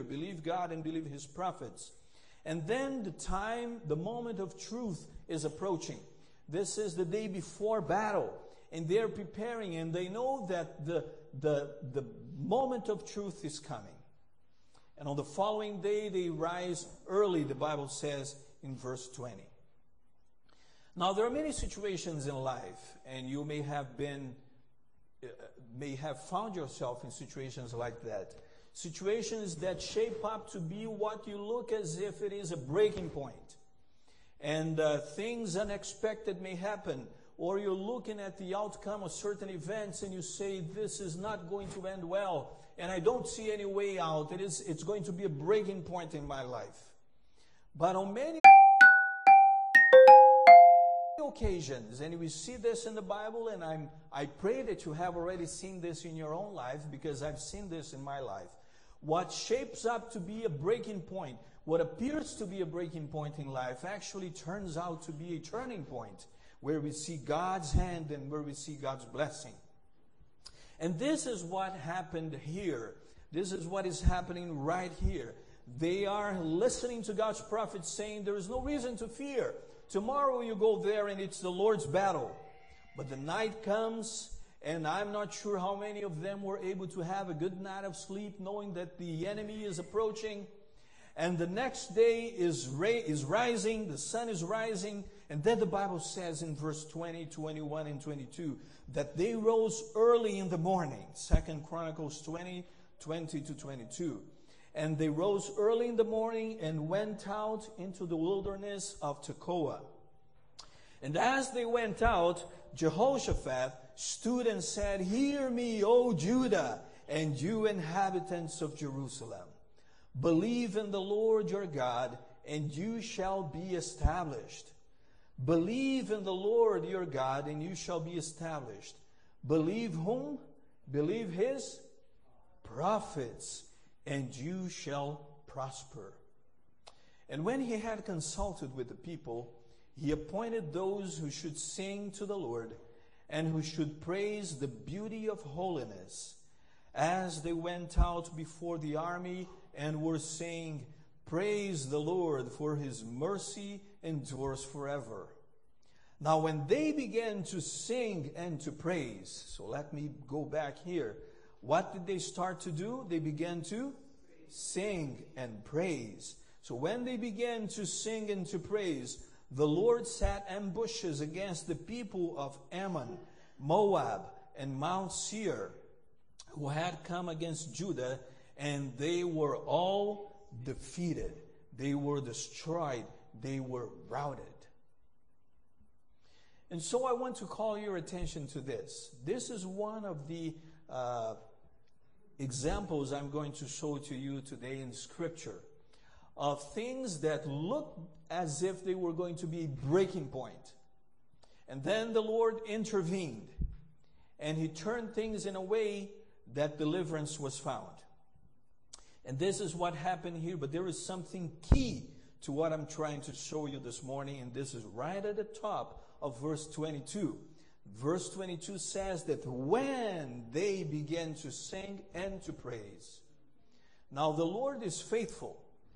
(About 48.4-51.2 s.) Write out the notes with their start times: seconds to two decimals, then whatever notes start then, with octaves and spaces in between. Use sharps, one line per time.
48.44 G5
48.81 F#6
49.27 G5
49.75 A#6
49.93 C5
50.08 G#5
50.47 F5